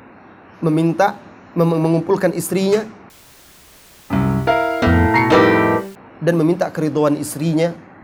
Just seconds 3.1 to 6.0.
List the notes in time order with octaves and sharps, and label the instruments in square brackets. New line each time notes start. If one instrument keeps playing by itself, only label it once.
[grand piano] C2 F#2
E4 A#4 F5
[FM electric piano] F2 B3 [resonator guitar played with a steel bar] A2
[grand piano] B2 C7 C#7 [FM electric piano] A#5
[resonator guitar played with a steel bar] F2 A2 G4 [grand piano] G3 [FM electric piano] D#4 A#4 B4